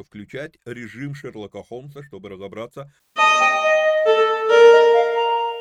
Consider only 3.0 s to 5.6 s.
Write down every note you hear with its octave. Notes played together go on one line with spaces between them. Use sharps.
D#5 A5
G5
D#5
A4
A#4 D5
D#5
F5
A#5